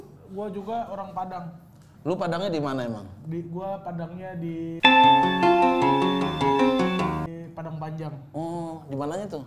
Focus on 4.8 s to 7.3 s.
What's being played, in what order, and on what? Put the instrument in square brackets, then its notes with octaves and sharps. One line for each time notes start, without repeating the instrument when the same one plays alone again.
[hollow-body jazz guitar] C4 [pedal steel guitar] A5
[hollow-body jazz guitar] C#3
F#3
F4
C4
C#3
F#3
D#2
C#3
C4
F#3
D#2